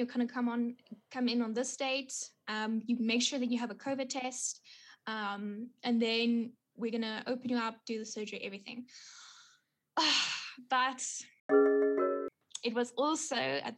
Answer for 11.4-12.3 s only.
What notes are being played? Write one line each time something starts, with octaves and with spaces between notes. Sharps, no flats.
C#4 G#4 B4 D#5
D#5
D#5
F#4 A#4 C#5 D#5